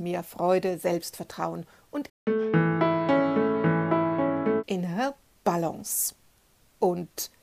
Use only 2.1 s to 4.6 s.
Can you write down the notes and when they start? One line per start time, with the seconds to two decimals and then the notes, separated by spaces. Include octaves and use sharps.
2.27 A3
2.54 E3
2.81 E4
3.09 C#4
3.36 A3
3.64 E3
3.91 E4
4.18 C#4
4.46 A3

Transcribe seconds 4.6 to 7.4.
innerer Balance. Und